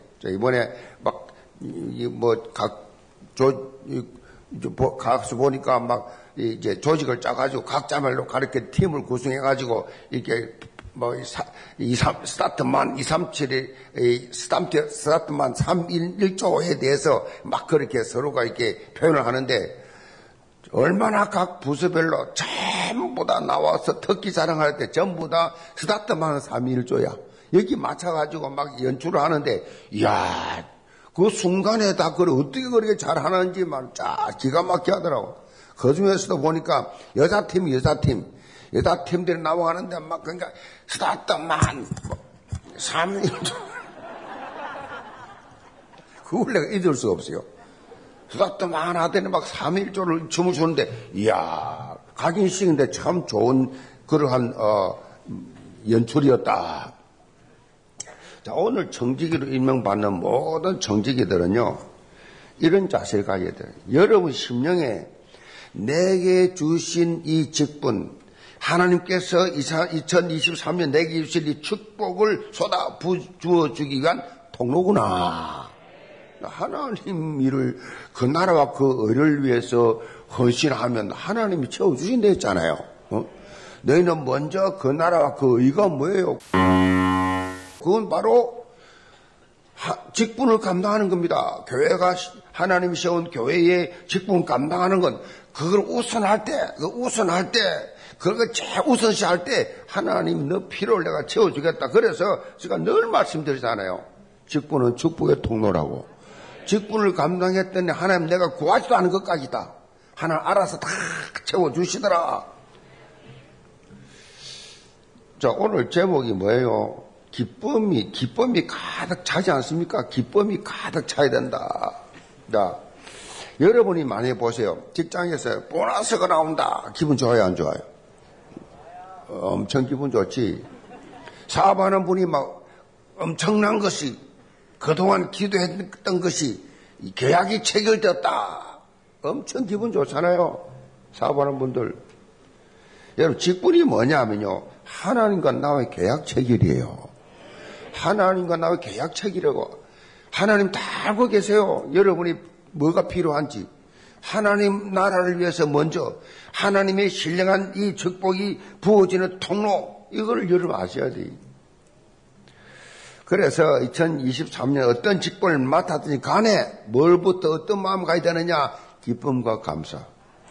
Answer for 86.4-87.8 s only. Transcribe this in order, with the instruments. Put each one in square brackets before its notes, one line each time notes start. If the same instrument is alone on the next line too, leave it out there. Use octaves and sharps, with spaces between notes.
[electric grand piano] F#2